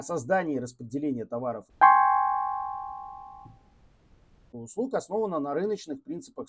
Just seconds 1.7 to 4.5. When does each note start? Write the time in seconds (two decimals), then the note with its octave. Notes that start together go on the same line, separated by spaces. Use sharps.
1.81 G5 G#5 C6 C#6